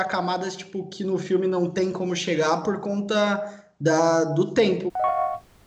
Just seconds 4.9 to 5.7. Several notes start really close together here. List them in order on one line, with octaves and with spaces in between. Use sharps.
F#5 D#5 C#6 F5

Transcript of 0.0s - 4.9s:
camadas tipo que no filme não tem como chegar por conta da, do tempo